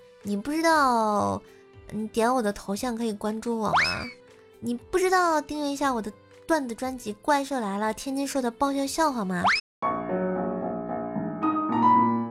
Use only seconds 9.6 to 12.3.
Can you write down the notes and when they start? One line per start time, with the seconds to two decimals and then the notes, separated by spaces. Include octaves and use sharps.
9.82 A#1 C#6
10.09 F#3
10.36 A#1
10.62 A#1
10.89 A#1
11.16 G#2
11.42 D#4 D#6
11.69 A#2 A#5
11.82 B5
11.95 A#2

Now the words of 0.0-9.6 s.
你不知道你点我的头像可以关注我吗？你不知道订阅一下我的段子专辑《怪兽来了》，天津说的爆笑笑话吗？